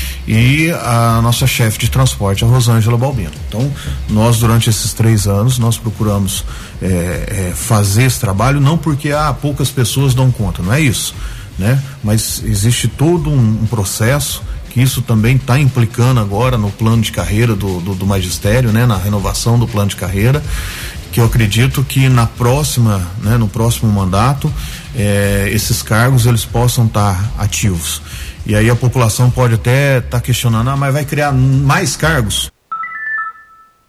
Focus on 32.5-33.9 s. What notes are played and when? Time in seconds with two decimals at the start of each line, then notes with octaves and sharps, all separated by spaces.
32.72 E6
32.83 B6
32.95 A6
33.06 A6
33.18 E6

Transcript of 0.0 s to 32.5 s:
e a nossa chefe de transporte, a Rosângela Balbino. Então, nós durante esses três anos, nós procuramos é, é, fazer esse trabalho, não porque ah, poucas pessoas dão conta, não é isso né? Mas existe todo um, um processo que isso também está implicando agora no plano de carreira do, do, do, magistério, né? Na renovação do plano de carreira, que eu acredito que na próxima, né? No próximo mandato, eh, esses cargos eles possam estar tá ativos. E aí a população pode até estar tá questionando, ah, mas vai criar mais cargos,